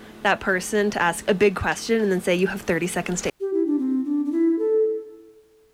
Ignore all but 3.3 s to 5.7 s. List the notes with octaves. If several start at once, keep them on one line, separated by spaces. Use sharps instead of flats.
G4
E4
D4
C4
D4
D4
E4
A4